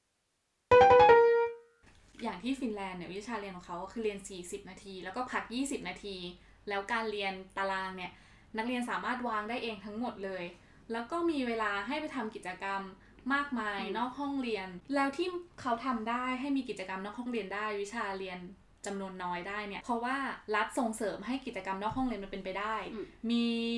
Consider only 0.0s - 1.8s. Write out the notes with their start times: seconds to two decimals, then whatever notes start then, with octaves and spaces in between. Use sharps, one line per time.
0.71 B4
0.81 G5
0.90 B4
1.00 G#5
1.09 A#4